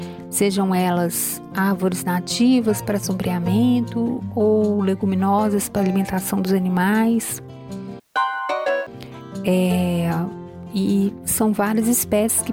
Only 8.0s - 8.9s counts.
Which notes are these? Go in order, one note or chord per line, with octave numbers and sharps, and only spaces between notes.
G5 A#5 C6 F#6
F#4 D5 D#5
B3 E4 C#5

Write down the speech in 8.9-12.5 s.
É, e são várias espécies que